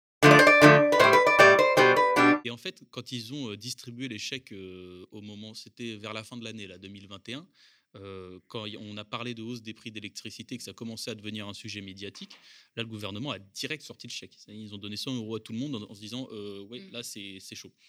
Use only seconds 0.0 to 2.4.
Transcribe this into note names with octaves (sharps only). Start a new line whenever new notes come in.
D3 F3 A3
D5
C5
D5
D3 F3 A3
B4
A2 G3 C5
B4
D5
A2 G3 D5
C5
B2 G3 C5
B4
B2 G3 D4